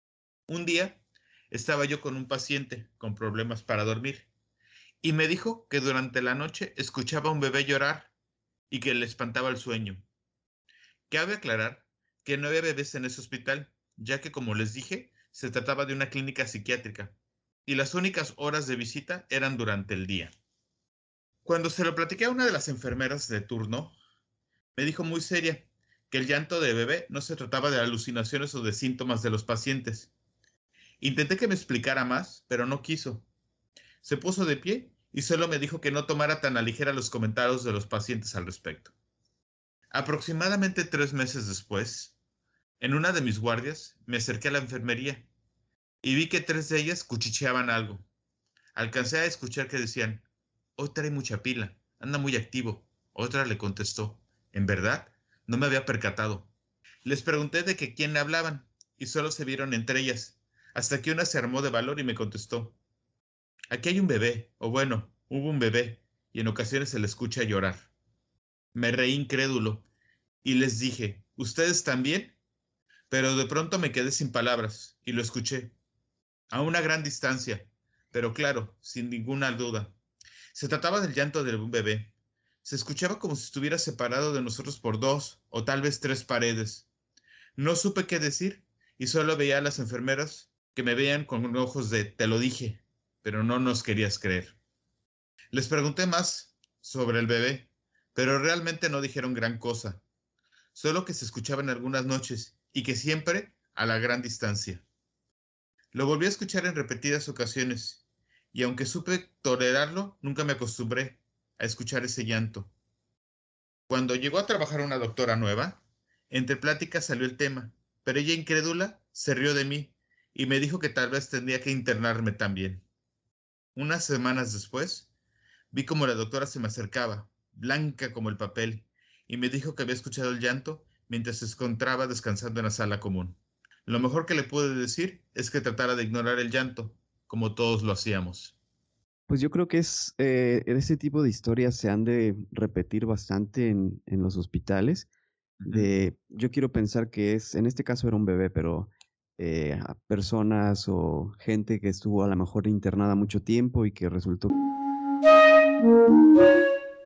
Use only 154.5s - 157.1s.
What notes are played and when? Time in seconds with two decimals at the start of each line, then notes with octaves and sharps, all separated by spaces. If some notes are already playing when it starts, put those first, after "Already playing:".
Already playing: C#4
155.24 D#5
155.80 A#3
156.09 D#4
156.36 F4 C#5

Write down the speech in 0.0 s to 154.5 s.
Un día estaba yo con un paciente con problemas para dormir y me dijo que durante la noche escuchaba a un bebé llorar y que le espantaba el sueño. Cabe aclarar que no había bebés en ese hospital, ya que como les dije, se trataba de una clínica psiquiátrica y las únicas horas de visita eran durante el día. Cuando se lo platiqué a una de las enfermeras de turno, me dijo muy seria que el llanto de bebé no se trataba de alucinaciones o de síntomas de los pacientes. Intenté que me explicara más, pero no quiso. Se puso de pie y solo me dijo que no tomara tan a ligera los comentarios de los pacientes al respecto. Aproximadamente tres meses después, en una de mis guardias, me acerqué a la enfermería y vi que tres de ellas cuchicheaban algo. Alcancé a escuchar que decían, hoy trae mucha pila, anda muy activo. Otra le contestó, en verdad, no me había percatado. Les pregunté de que quién hablaban y solo se vieron entre ellas, hasta que una se armó de valor y me contestó, aquí hay un bebé, o bueno, hubo un bebé, y en ocasiones se le escucha llorar. Me reí incrédulo y les dije, ¿ustedes también? Pero de pronto me quedé sin palabras y lo escuché, a una gran distancia, pero claro, sin ninguna duda. Se trataba del llanto de un bebé. Se escuchaba como si estuviera separado de nosotros por dos o tal vez tres paredes. No supe qué decir y solo veía a las enfermeras que me veían con ojos de te lo dije, pero no nos querías creer. Les pregunté más sobre el bebé, pero realmente no dijeron gran cosa, solo que se escuchaba en algunas noches y que siempre a la gran distancia. Lo volví a escuchar en repetidas ocasiones, y aunque supe tolerarlo, nunca me acostumbré a escuchar ese llanto. Cuando llegó a trabajar una doctora nueva, entre pláticas salió el tema, pero ella incrédula se rió de mí y me dijo que tal vez tendría que internarme también. Unas semanas después, vi como la doctora se me acercaba, blanca como el papel, y me dijo que había escuchado el llanto mientras se encontraba descansando en la sala común. Lo mejor que le pude decir es que tratara de ignorar el llanto, como todos lo hacíamos. Pues yo creo que es eh, ese tipo de historias se han de repetir bastante en, en los hospitales. De, yo quiero pensar que es, en este caso era un bebé, pero eh, personas o gente que estuvo a lo mejor internada mucho tiempo y que resultó